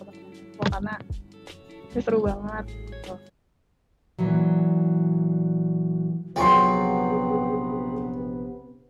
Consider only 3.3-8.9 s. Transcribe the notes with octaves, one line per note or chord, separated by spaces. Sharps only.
A#2 E3 F#3
A#1 C3 F3 F#3 B3 G#4 G5 C6